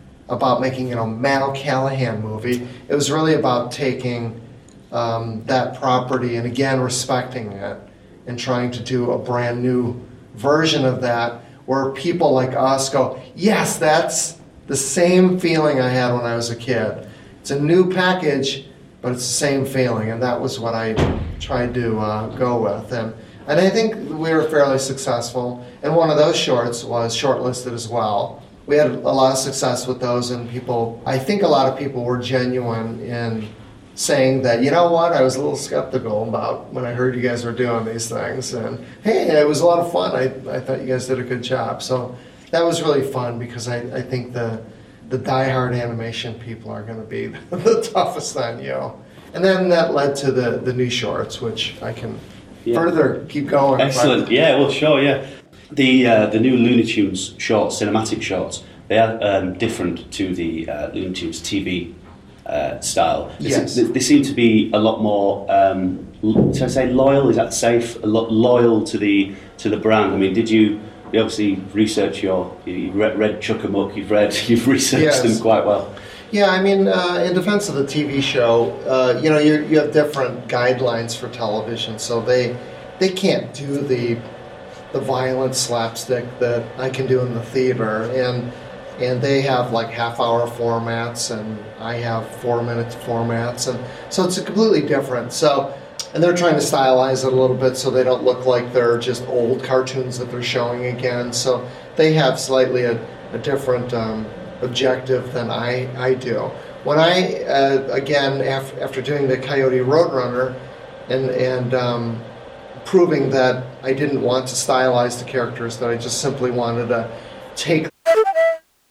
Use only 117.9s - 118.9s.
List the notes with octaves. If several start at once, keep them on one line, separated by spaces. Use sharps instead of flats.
E5
A4
G5
E5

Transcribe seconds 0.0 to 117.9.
about making you know Matt O'Callaghan movie. It was really about taking um, that property and again respecting it and trying to do a brand new version of that where people like us go, yes, that's the same feeling I had when I was a kid. It's a new package, but it's the same feeling, and that was what I tried to uh, go with. And, and I think we were fairly successful. And one of those shorts was shortlisted as well. We had a lot of success with those, and people, I think a lot of people were genuine in saying that you know what I was a little skeptical about when I heard you guys were doing these things, and hey, it was a lot of fun. I, I thought you guys did a good job. So that was really fun because I, I think the the diehard animation people are going to be the toughest on you. And then that led to the the new shorts, which I can Yeah. further keep going. Excellent. Yeah, well, sure. Yeah, the uh, the new Looney Tunes shorts, cinematic shorts, they are um, different to the uh, Looney Tunes TV uh, style. They, Yes. se- they seem to be a lot more. Um, should I say loyal? Is that safe? A lot loyal to the to the brand. I mean, did you? You obviously research your. you- You've read, read Chuck Amuck. You've read. You've researched Yes. them quite well. Yeah, I mean, uh, in defense of the TV show, uh, you know, you you have different guidelines for television, so they they can't do the the violent slapstick that I can do in the theater, and and they have like half hour formats, and I have four minute formats, and so it's completely different. So. And they're trying to stylize it a little bit so they don't look like they're just old cartoons that they're showing again. So they have slightly a, a different um, objective than I, I do. When I, uh, again, af- after doing the Coyote Roadrunner and, and um, proving that I didn't want to stylize the characters, that I just simply wanted to take